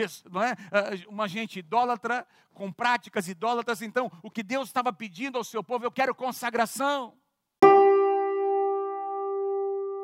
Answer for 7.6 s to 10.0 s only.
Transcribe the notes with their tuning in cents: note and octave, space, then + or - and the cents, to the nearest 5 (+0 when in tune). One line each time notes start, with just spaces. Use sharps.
G4 +10